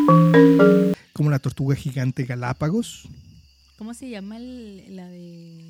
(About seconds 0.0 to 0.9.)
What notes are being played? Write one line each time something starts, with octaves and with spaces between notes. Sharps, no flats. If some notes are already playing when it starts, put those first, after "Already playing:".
Already playing: D4
E3
C#4 A#4
F#3 G#4